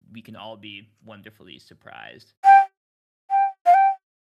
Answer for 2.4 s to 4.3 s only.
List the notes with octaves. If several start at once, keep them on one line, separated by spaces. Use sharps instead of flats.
G5
G5
F5
G5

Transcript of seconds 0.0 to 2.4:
We can all be wonderfully surprised.